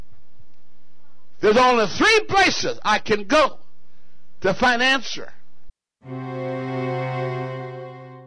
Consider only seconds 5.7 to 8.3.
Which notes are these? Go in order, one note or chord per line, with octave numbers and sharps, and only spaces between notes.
C3 F#4 C5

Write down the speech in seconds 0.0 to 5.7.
There's only three places I can go to find answer